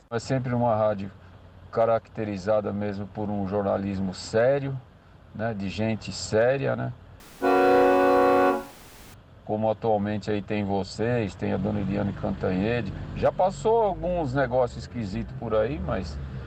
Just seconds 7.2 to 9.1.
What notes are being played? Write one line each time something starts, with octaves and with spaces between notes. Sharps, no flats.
A#3 C#4 F#4 B4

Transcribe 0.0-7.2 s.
É sempre uma rádio caracterizada mesmo por um jornalismo sério, né? De gente séria, né?